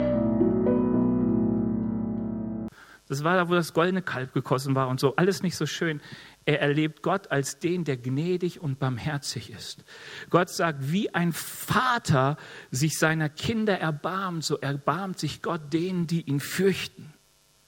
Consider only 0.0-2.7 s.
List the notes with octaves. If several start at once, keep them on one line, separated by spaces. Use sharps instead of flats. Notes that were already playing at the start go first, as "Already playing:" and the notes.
Already playing: B1 D5
A2
F#3
B3 B4
B1
A2